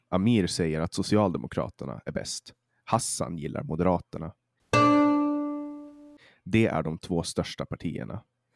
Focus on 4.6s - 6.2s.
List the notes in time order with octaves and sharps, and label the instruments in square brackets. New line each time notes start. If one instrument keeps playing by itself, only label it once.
[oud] D4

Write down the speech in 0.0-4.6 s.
Amir säger att Socialdemokraterna är bäst. Hassan gillar Moderaterna.